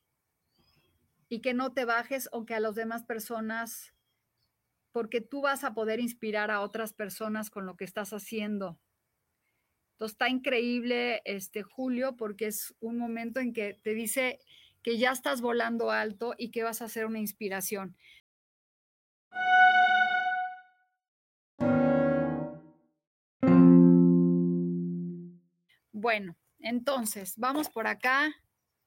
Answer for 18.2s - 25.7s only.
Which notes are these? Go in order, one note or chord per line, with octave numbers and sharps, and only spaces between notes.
F#5
E2 D#3 B3 C#4 D5
F3 C4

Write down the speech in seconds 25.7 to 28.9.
Bueno, entonces vamos por acá